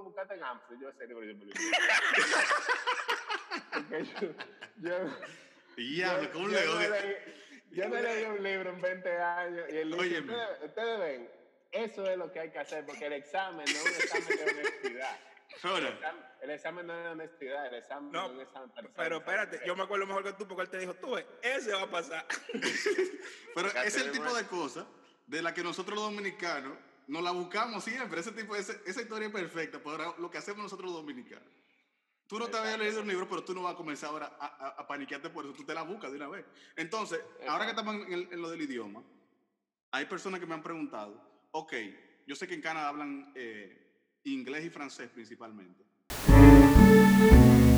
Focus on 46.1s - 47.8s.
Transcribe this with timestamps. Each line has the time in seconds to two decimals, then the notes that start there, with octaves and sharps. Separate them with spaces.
46.29 G#1 C#3 D4 A4
46.75 G3 A#3 A4
47.31 D2 B2 C4